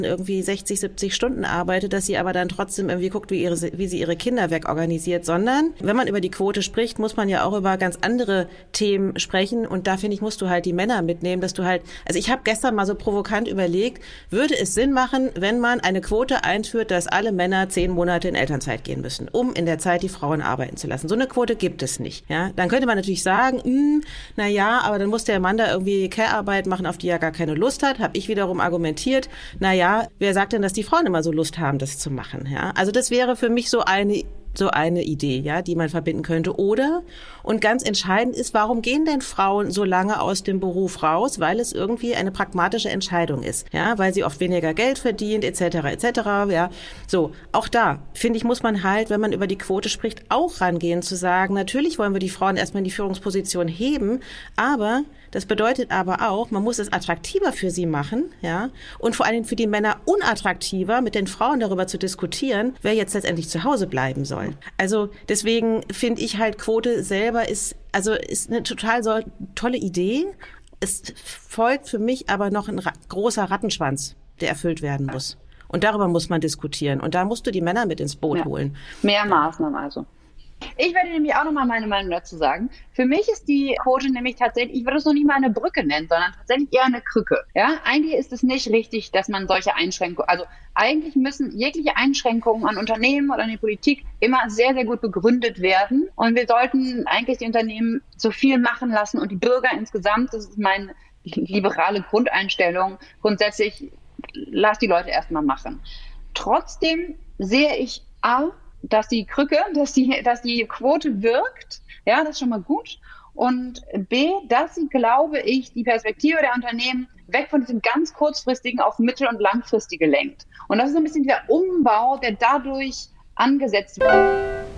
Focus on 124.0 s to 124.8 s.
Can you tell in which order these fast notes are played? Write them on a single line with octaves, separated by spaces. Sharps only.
C5 E5 F#5 G4